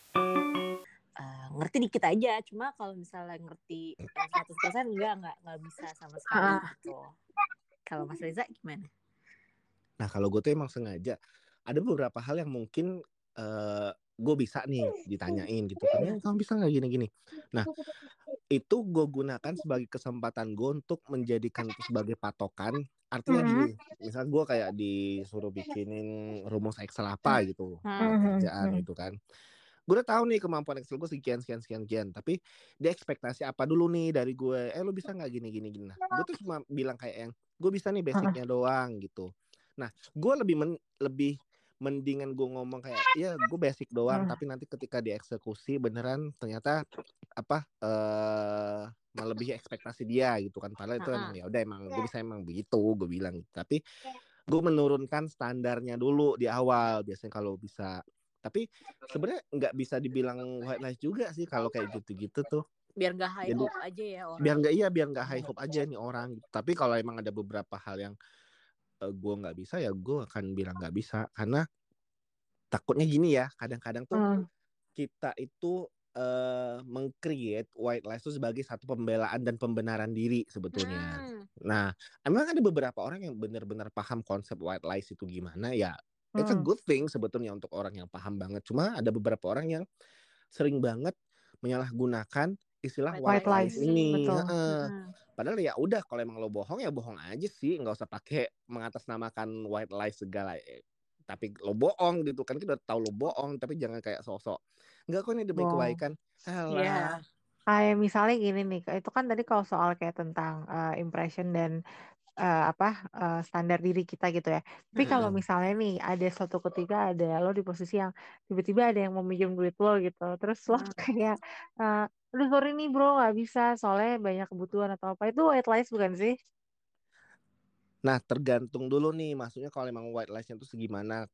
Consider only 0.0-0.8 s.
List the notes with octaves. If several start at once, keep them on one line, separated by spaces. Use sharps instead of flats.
F#3 D6
D4 D6
F#3 C#6